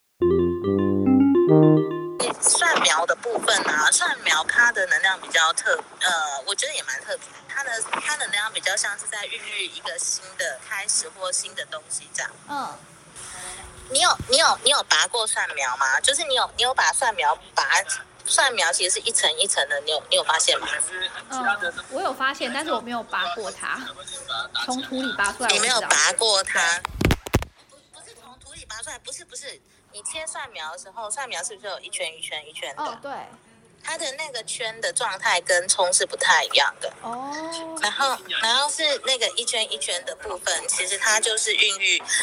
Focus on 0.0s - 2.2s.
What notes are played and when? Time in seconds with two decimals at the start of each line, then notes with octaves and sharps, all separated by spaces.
0.22 F2 F4
0.31 G4
0.39 F4
0.64 G2 G4
0.79 F4
1.06 C4
1.20 C#4
1.35 F4
1.49 D#3 G4
1.63 F4
1.77 G4
1.91 F4